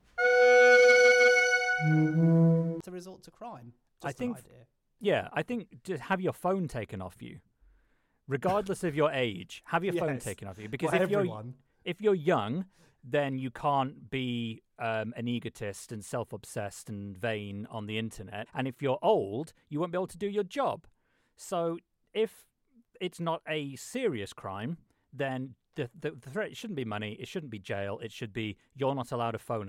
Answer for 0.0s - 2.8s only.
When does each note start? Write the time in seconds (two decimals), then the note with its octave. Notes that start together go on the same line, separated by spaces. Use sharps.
0.19 B4 F#5
1.79 D#3
2.13 E3